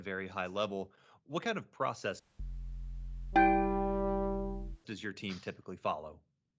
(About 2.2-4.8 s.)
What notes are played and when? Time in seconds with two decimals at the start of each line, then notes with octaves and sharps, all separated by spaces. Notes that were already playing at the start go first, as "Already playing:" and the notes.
2.39 F1
3.36 G3 E4 G5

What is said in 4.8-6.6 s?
does your team typically follow?